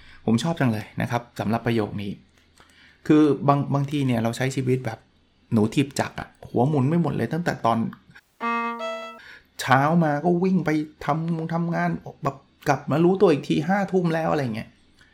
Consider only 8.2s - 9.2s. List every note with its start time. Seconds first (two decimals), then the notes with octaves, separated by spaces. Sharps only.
8.41 A#3
8.80 E5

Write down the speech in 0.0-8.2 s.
ผมชอบจังเลยนะครับสำหรับประโยคนี้คือบางบางทีเนี่ยเราใช้ชีวิตแบบหนูถีบจักรอะหัวหมุนไม่หมดเลยตั้งแต่ตอน